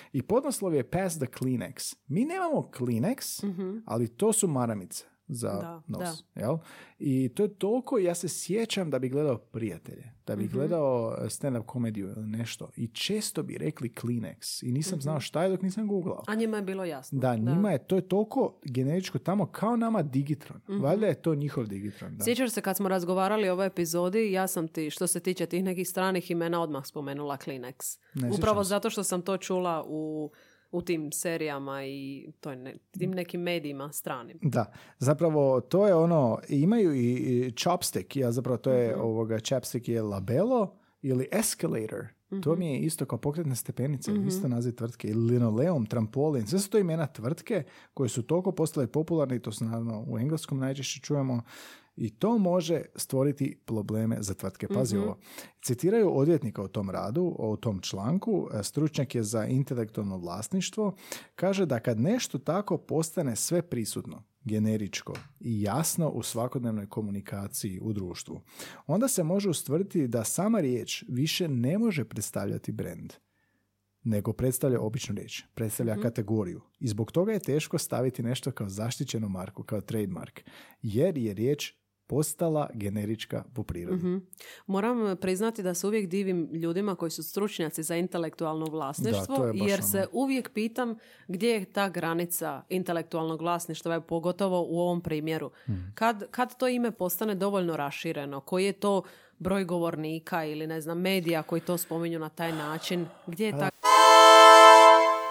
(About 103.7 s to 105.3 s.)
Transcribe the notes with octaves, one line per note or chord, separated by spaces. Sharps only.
E4 A4 C5